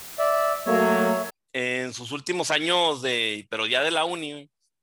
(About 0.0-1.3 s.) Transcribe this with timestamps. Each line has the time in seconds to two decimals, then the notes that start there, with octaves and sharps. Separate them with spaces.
0.19 D5 E5
0.66 F#3 A3 A#3 C#5 E5